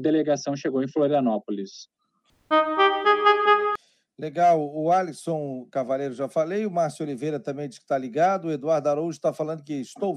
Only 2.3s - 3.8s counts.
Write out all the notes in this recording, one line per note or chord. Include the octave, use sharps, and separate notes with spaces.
D#4
G4
G#4
G#4
G#4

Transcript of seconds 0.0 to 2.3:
delegação chegou em Florianópolis.